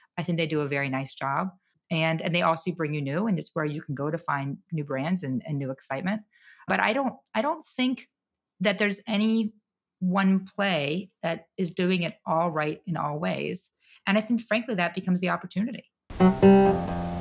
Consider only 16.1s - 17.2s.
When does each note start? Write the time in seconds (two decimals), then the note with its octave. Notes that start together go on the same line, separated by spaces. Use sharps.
16.20 C3 F#3
16.42 C3 G3
16.65 F2
16.88 F2